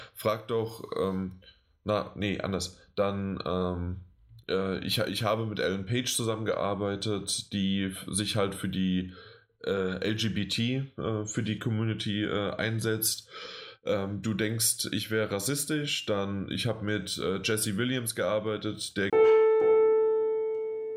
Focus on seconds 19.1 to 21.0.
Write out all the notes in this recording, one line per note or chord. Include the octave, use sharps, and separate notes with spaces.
A4
A4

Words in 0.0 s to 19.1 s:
frag doch, ähm, na, nee, anders, dann ähm, äh, ich, ich habe mit Ellen Page zusammengearbeitet, die sich halt für die äh, LGBT, äh, für die Community äh, einsetzt. Ähm, du denkst, ich wäre rassistisch, dann ich habe mit äh, Jesse Williams gearbeitet, der